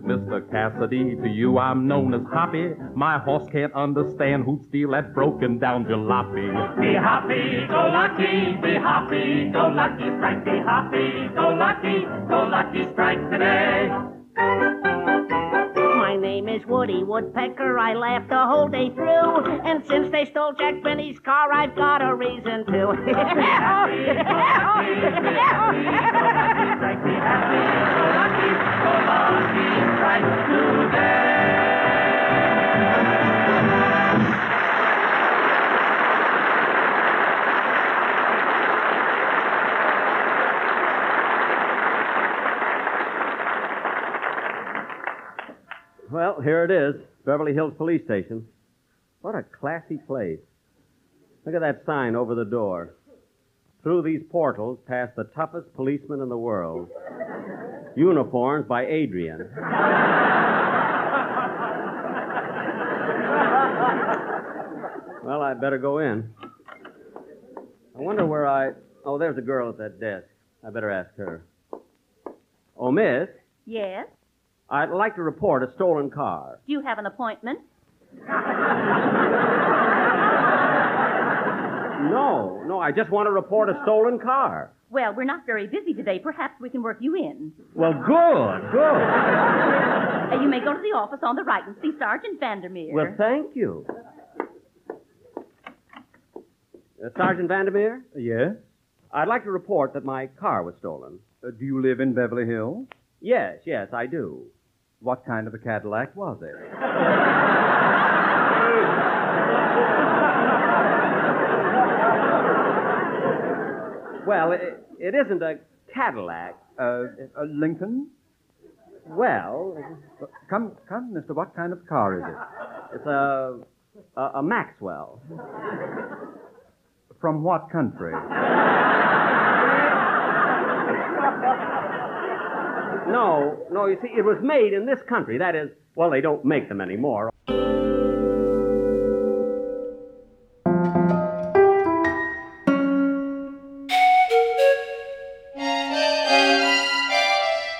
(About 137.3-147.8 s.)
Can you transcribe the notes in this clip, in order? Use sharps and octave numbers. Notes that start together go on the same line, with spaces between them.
F#1 A3 C4 D4 G4 B4
F3
F3
D#5
G4
E4
A#6
C#4
F#5
A#4
C#5
C#4 F5 A#5
D5 D#5 A5 G6
C#4 G4 F5 G#5 D#6 G6
B5 F6
D5 E5 F5 G5 D6
E5